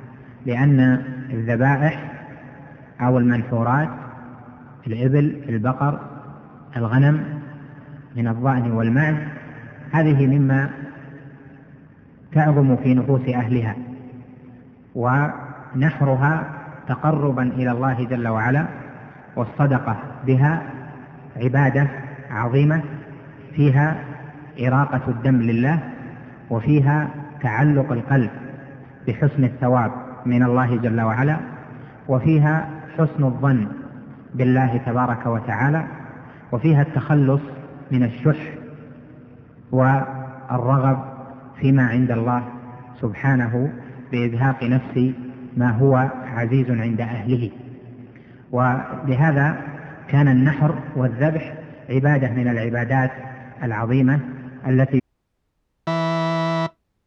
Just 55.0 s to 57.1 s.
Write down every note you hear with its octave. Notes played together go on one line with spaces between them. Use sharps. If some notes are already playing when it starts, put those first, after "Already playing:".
E3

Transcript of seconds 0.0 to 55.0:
لأن الذبائح أو المنحورات الإبل البقر الغنم من الضأن والمعز هذه مما تعظم في نفوس أهلها ونحرها تقربا إلى الله جل وعلا والصدقة بها عبادة عظيمة فيها إراقة الدم لله وفيها تعلق القلب بحسن الثواب من الله جل وعلا وفيها حسن الظن بالله تبارك وتعالى وفيها التخلص من الشح والرغب فيما عند الله سبحانه بإزهاق نفس ما هو عزيز عند أهله. ولهذا كان النحر والذبح عبادة من العبادات العظيمة التي